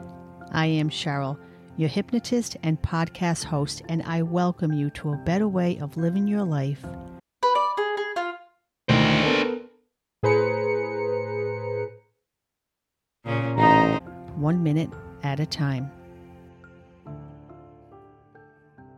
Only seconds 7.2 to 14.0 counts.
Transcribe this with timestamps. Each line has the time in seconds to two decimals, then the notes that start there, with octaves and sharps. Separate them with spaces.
7.43 B4
7.55 D5
7.77 G#4
7.97 G#4
8.16 F4
8.89 D2 A2 D#3 D4 C5
9.23 B3 A4 A#4
10.23 A2 G#4 B4 C5 A#5 C#7
13.25 A#2 C#3 C#4
13.57 A1 C#3 D#4 C5 A#5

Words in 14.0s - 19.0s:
one minute at a time.